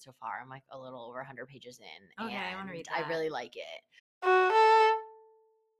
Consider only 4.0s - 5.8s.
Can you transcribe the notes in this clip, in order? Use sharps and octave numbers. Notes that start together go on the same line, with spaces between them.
F#4
A4